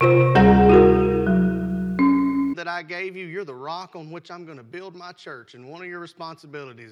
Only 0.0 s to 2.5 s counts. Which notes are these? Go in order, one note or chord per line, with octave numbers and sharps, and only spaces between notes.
C3 F4 C5
D2 G3 G#4 F#5 A#5 A#6
E4 F#4 A#4
F#3
C#4